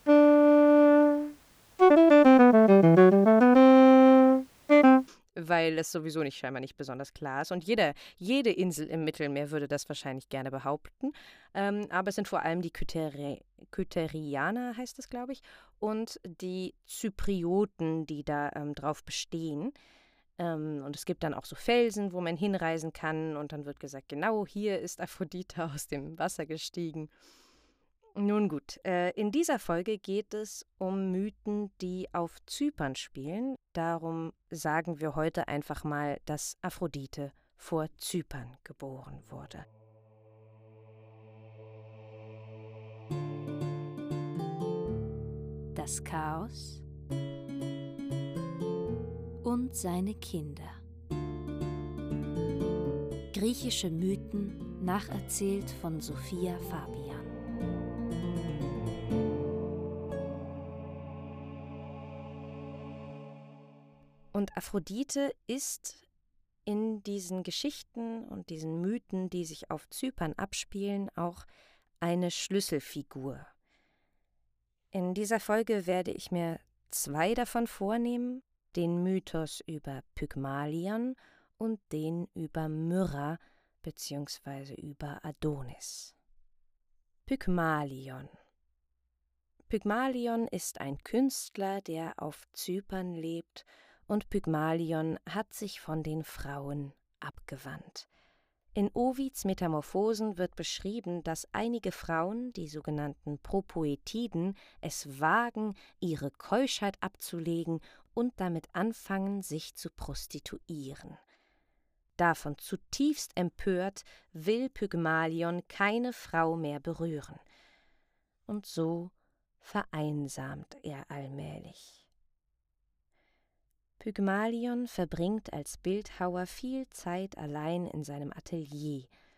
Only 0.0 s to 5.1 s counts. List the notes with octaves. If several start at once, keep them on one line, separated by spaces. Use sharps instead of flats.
D4
F#4
D4
E4
D4
C4
B3
A3
G3
E3
F#3
G3
A3
B3
C4
D4
C4